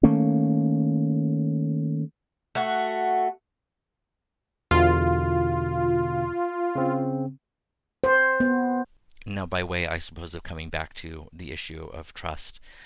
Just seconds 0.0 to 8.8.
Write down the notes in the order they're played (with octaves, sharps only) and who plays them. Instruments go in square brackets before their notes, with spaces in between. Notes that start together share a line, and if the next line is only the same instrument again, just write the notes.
[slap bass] D#3 A3 A#3 C#4
[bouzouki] A3 F#4
[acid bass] E2 [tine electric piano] B2 D3 F6 [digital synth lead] F4
[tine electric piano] C#3 C4
[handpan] C5
B3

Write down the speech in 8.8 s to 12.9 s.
Now, by way, I suppose, of coming back to the issue of trust,